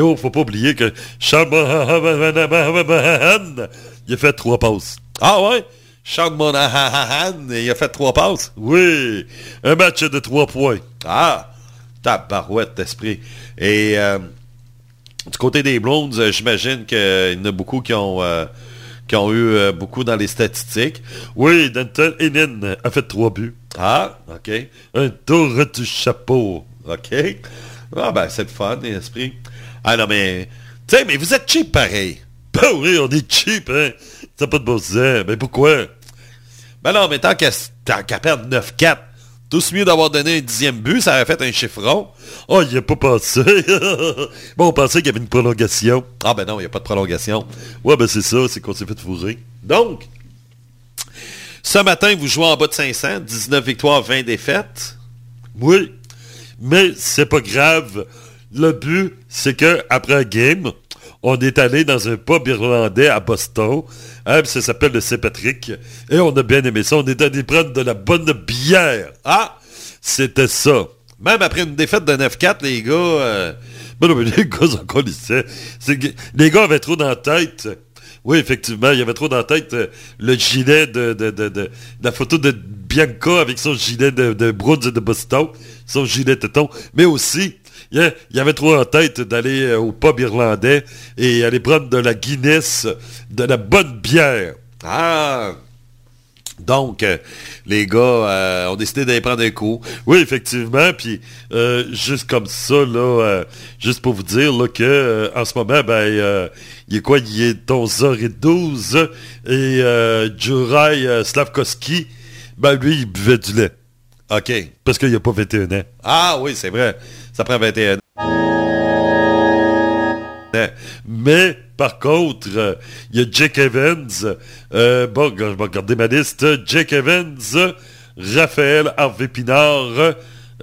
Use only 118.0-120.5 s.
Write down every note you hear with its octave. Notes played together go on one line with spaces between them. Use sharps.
E2 A2 D#5 G#5 A#5